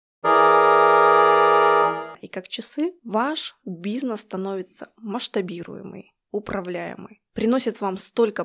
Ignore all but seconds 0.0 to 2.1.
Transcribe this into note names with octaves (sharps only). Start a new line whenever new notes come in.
E3 G#4 A#4 D5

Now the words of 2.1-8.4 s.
и как часы, ваш бизнес становится масштабируемый, управляемый приносит вам столько